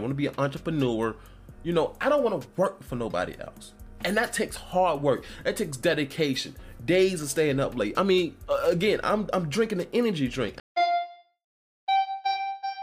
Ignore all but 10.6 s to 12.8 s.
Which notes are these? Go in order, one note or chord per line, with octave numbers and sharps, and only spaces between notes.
F5
G5
G5
G5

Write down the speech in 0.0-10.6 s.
I want to be an entrepreneur. You know, I don't want to work for nobody else. And that takes hard work. That takes dedication. Days of staying up late. I mean, again, I'm I'm drinking an energy drink.